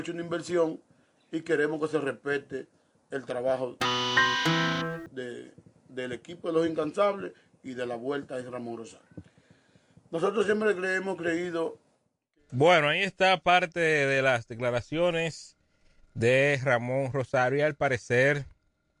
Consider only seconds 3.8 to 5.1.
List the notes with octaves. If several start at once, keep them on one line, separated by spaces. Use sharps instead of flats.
B2 C4 B4
C6 G6 A#6
E3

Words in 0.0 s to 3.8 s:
hecho una inversión y queremos que se respete el trabajo